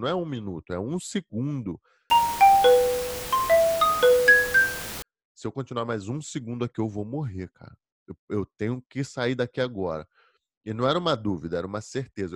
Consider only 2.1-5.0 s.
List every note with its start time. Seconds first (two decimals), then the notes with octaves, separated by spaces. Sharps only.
2.11 A#5
2.41 G5
2.64 B4
3.33 C6
3.50 E5
3.81 D#6
4.03 B4
4.28 G#6
4.54 G6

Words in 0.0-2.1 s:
não é um minuto, é um segundo.